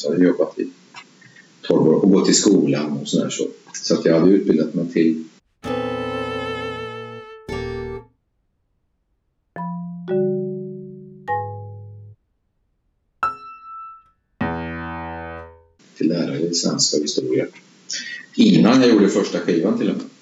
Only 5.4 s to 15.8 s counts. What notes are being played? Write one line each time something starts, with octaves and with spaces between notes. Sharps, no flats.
E2 A#2 C4 D#4 A4 B4
D#1 A#3 G4 A4
F3 B5
D3 G3 F#4
G#2 B4 G#5 A#6
E6
E2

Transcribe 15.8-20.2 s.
till lärare i svenska och historia. Innan jag gjorde första skivan till och med.